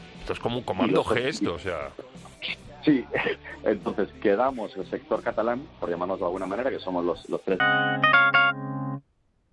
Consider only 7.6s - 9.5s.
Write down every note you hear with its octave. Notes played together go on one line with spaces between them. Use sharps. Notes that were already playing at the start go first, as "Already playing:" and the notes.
Already playing: C#3 G#3 C4 D#5 F#5
D#5
C#5 F5
C#5 F5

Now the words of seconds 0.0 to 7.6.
Esto es como un comando Y los- G esto, o sea... Sí, entonces quedamos el sector catalán, por llamarnos de alguna manera, que somos los, los tres